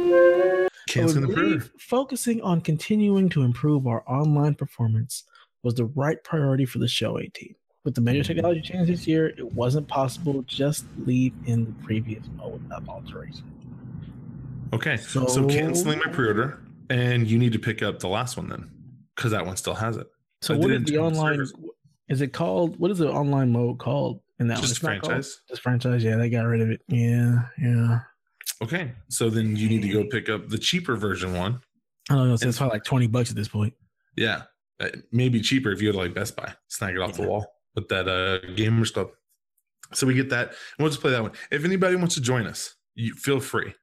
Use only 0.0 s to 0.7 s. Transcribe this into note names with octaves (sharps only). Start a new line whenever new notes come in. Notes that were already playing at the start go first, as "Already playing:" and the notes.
Already playing: F4
C5
F#4 C#5